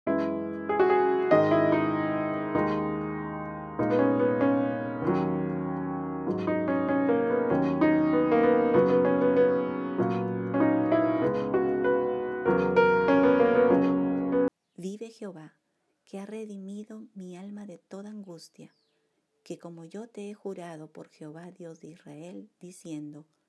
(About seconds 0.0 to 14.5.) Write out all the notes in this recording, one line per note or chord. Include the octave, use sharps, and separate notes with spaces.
F#2 E3 G#3 E4
G#4
F#4
G#4
G#2 D#3 G#3 D#5
E4
D#4
D#2 D#3 G#3 D#4
A#2 G#3 D#4
B3
C#4
B3
C#4
D#2 D#3 F#3
G#2 F#3
D#4
C#4
C#4
A#3
B3
D#2 D#3 F#3 C#4
D#4
B3
A#3
B3
F#2 C#3 F#3 B3
B3
C#4
B3
B3
A#2 F#3
C#4
D#4
E4
C#2 C#3 G#3 B3
F#4
B4
E2 C#3 F#3 A#4
A#4
C#4
B3
A#3
B3
C#2 C#3 F#3 C#4
B3